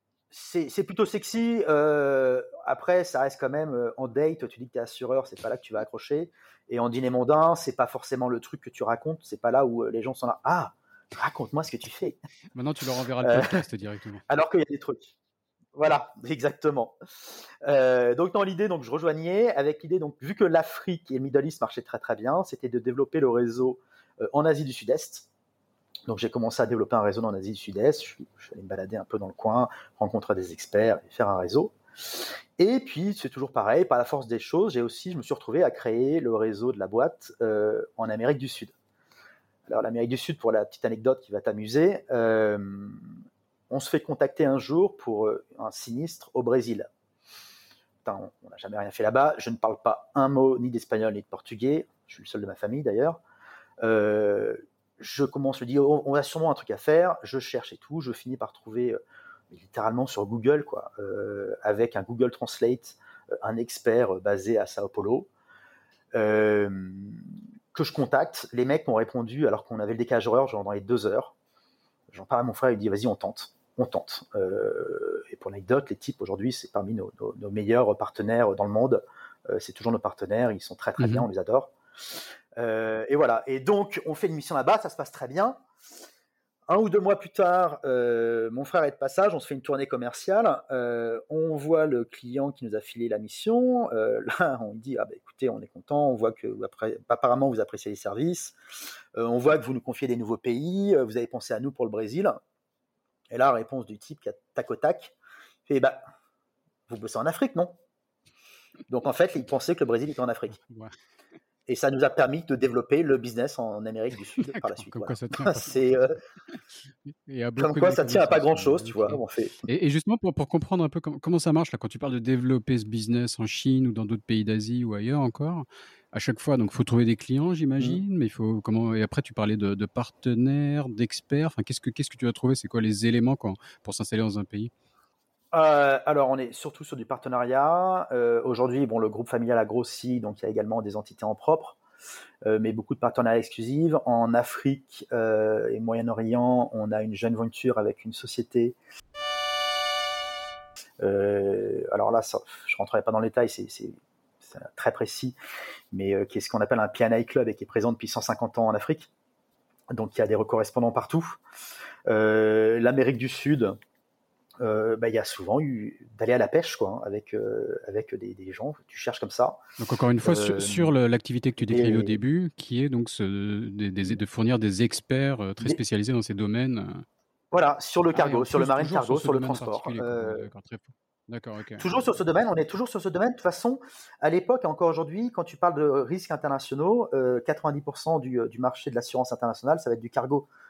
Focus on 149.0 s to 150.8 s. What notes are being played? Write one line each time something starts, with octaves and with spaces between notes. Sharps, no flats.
D5 F#5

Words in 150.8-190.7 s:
Euh, alors là, ça, je rentrerai pas dans les détails, c'est très précis, mais euh, qui est ce qu'on appelle un PNI Club et qui est présent depuis 150 ans en Afrique. Donc il y a des correspondants partout. L'Amérique du Sud, euh, bah, il y a souvent eu d'aller à la pêche quoi, hein, avec avec des, des, gens. Tu cherches comme ça. Donc encore une fois sur, l'activité que tu décrivais au début, qui est donc ce, de fournir des experts très spécialisés dans ces domaines. Voilà, sur le ah, cargo, sur le marine cargo, sur, le transport. D'accord, Toujours sur ce domaine, on est toujours sur ce domaine. De toute façon, à l'époque et encore aujourd'hui, quand tu parles de risques internationaux, 90% euh, du, du, marché de l'assurance internationale, ça va être du cargo,